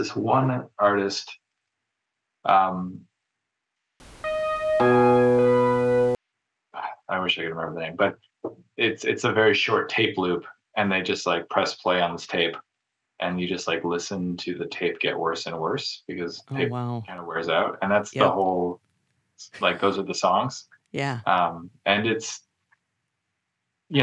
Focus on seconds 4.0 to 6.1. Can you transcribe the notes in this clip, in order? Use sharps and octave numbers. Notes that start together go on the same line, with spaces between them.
D#5
B2 G#5
B4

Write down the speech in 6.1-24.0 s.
I wish I could remember the name, but it's it's a very short tape loop, and they just like press play on this tape, and you just like listen to the tape get worse and worse because Oh tape wow. kind of wears out, and that's the whole. Like those are the songs, Yeah. um, and it's, you